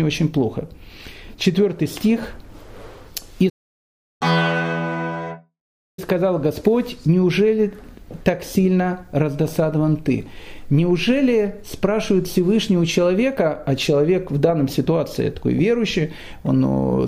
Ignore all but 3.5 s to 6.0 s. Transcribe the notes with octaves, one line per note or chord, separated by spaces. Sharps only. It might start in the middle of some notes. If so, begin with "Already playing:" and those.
E2 B3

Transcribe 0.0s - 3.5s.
очень плохо. Четвертый стих. «И